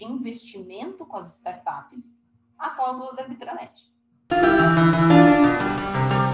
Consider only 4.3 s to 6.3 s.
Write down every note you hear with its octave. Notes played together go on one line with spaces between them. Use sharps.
F4
G3 E4 G4
E3
E3
E3
D4 F4
D4
B2
G3
G3
C3
G3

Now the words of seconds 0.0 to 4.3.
investimento com as startups a cláusula da Arbitranet.